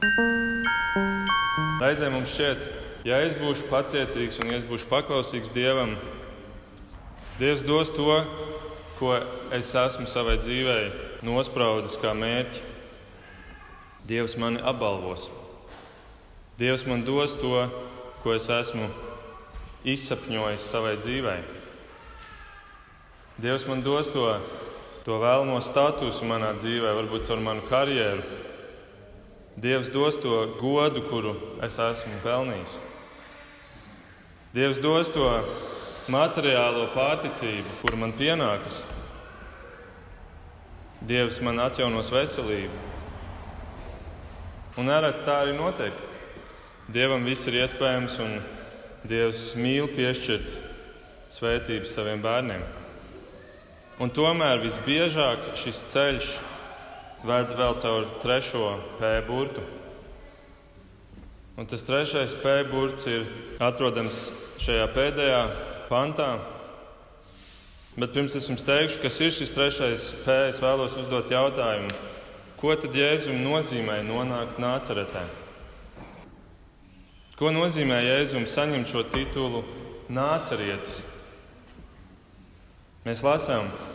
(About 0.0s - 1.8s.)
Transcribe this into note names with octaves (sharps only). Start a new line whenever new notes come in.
G#3 G6 A#6 F7
A#3
A#5 F6 G#6 C#7 G7
G3
C#6 G6 C#7 G7
D#3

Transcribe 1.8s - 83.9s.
reizē mums šķiet, ja es būšu pacietīgs un ja es būšu paklausīgs Dievam, Dievs dos to, ko es esmu savai dzīvei nospraudis kā mērķi. Dievs mani apbalvos. Dievs man dos to, ko es esmu izsapņojis savai dzīvei. Dievs man dos to, to vēlamo statusu manā dzīvē, varbūt ar manu karjeru. Dievs dos to godu, kuru es esmu pelnījis. Dievs dos to materiālo pārticību, kur man pienākas. Dievs man atjaunos veselību. Un nereti tā arī notiek. Dievam viss ir iespējams, un Dievs mīl piešķirt svētības saviem bērniem. Un tomēr visbiežāk šis ceļš ved vēl caur trešo pēdu burtu. Un tas trešais pēdu burts ir atrodams šajā pēdējā pantā. Bet pirms es jums teikšu, kas ir šis trešais P, es vēlos uzdot jautājumu, ko tad Jēzum nozīmē nonākt nāceretē? Ko nozīmē Jēzum saņemt šo titulu nācerietis? Mēs lasām,